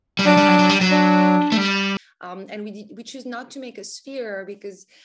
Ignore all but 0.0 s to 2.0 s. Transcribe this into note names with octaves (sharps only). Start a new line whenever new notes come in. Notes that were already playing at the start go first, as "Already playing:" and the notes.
G3
F#3 D4
G3
F#3
F#3
G3
F#3
D4
A3
G3